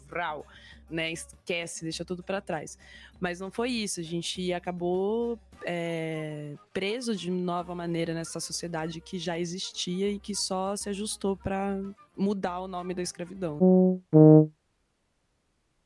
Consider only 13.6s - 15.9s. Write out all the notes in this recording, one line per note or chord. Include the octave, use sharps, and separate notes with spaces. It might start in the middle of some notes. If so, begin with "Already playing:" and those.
Already playing: F#3
D#3